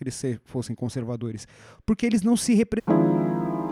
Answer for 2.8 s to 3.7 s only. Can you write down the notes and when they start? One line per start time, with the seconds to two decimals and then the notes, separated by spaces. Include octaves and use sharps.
2.87 D#3 F3 G#3 C4 D4 E4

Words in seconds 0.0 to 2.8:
eles fossem conservadores, porque eles não se